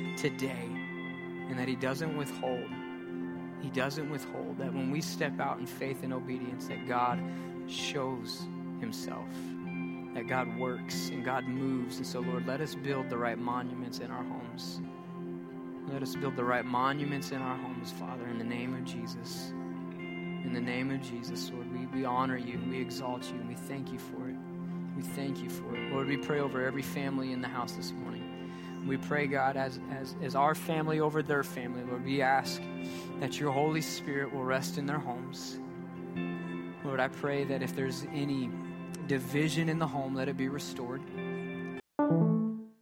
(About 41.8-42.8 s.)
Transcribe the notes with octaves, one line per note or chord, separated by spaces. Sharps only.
D4
E3
A3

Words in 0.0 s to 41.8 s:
today, and that He doesn't withhold. He doesn't withhold. That when we step out in faith and obedience, that God shows Himself. That God works and God moves. And so, Lord, let us build the right monuments in our homes. Let us build the right monuments in our homes, Father, in the name of Jesus. In the name of Jesus, Lord, we, we honor you, we exalt you, and we thank you for it. We thank you for it. Lord, we pray over every family in the house this morning. We pray, God, as, as, as our family over their family, Lord, we ask that your Holy Spirit will rest in their homes. Lord, I pray that if there's any division in the home, let it be restored.